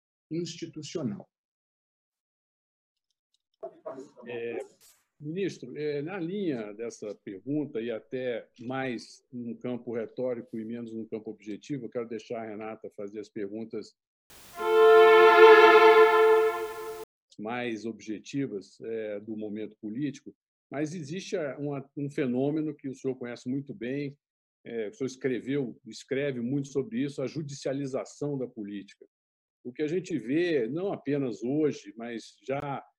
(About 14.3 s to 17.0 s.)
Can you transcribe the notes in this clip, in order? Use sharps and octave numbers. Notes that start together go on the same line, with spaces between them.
F4 A4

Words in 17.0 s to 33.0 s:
mais objetivas é, do momento político, mas existe um fenômeno que o senhor conhece muito bem, é, o senhor escreveu, escreve muito sobre isso, a judicialização da política. O que a gente vê, não apenas hoje, mas já